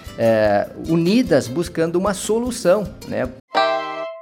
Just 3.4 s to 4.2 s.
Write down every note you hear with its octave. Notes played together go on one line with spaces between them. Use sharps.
D#3 G4 E5 C6